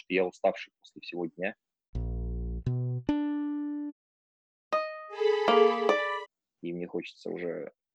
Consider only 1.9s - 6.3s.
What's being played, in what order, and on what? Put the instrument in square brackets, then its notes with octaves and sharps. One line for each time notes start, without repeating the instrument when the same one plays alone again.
[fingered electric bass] A#1
B2
D4
[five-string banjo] D#5
[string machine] G#4 A4 B5
[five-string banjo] A#3
[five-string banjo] D5 [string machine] B5